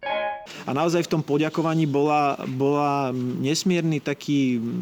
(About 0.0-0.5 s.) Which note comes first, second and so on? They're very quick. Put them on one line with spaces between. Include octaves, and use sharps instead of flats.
C#5 G#5 D#5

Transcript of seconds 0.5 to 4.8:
a naozaj v tom poďakovaní bola, bola nesmierny taký